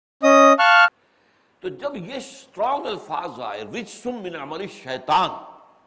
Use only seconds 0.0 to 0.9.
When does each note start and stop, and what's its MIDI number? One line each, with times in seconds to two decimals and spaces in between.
0.23 0.53 61
0.23 0.53 75
0.23 0.53 87
0.59 0.84 77
0.59 0.84 81
0.59 0.84 85
0.59 0.84 89
0.59 0.84 90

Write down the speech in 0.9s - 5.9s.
تو جب یہ اسٹرانگ الفاظ آئے رچ سم من عمل شیطان